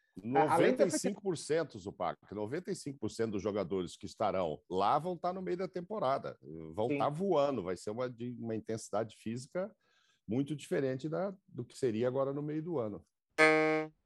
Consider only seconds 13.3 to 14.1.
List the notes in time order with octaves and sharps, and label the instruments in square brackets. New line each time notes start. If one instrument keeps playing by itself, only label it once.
[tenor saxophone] D#3